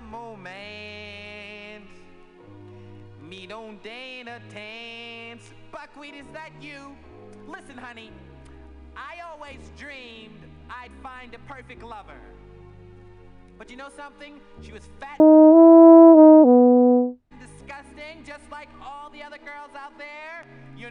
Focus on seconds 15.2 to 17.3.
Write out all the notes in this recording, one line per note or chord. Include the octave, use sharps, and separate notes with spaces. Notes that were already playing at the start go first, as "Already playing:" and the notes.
Already playing: D#4
E4
D#4
B3